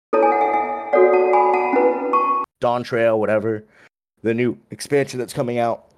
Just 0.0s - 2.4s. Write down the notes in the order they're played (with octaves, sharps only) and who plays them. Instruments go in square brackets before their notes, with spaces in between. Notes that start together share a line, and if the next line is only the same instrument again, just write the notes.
[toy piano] E4 A4 C#5 A5
G#5
F#5
E5 G#5
E5 G#5
F#4 A4 C#5 D5 F#5
F#5 A5
G#5 B5
F#5 A5
C#4 E4 B4
A5 C#6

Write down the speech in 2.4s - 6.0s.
Dawntrail, whatever, the new expansion that's coming out.